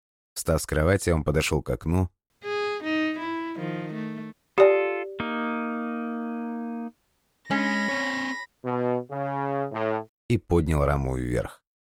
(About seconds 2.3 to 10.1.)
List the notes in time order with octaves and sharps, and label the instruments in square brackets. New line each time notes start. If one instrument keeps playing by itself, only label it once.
[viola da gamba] G#4
D#4
E4
D#3 F3
A3
[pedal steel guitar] F4 A4 [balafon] G4 D5
[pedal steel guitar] A#3 D#4
[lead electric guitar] G#3 [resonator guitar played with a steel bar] C#4 [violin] B5 A#6
[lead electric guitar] C4 C#5
[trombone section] B2
C#3
A2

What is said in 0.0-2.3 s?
Встав с кровати, он подошел к окну